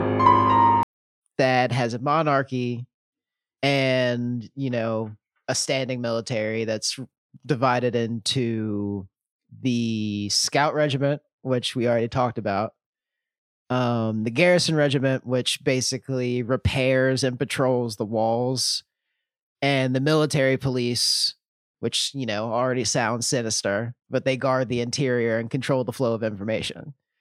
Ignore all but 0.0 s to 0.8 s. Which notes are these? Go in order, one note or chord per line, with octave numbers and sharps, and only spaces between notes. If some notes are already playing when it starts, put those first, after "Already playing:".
Already playing: G#1 G#2 F3
C6
B5
A#5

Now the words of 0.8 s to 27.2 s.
that has a monarchy and you know a standing military that's divided into the scout regiment which we already talked about um the garrison regiment which basically repairs and patrols the walls and the military police which you know already sounds sinister but they guard the interior and control the flow of information